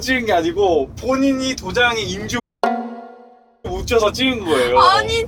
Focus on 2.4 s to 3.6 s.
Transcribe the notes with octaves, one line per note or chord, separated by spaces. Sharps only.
A#3 B3